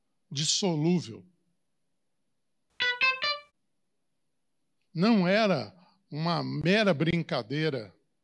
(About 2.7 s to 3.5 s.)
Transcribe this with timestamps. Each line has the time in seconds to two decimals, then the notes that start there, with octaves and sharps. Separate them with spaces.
2.82 B4
3.02 C5
3.24 D5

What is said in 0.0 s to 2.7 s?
dissolúvel